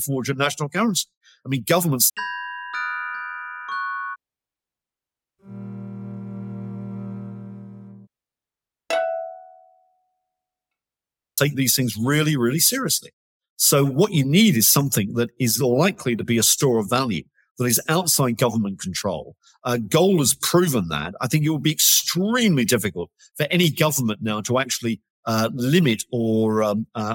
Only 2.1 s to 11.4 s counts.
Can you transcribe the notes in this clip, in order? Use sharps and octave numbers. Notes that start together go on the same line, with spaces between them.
B5 G6 G#6 A#6 F7
D#6 F6 F#6 A6 D7
G6
C#6 F#6
A#2 G3
E5 F#5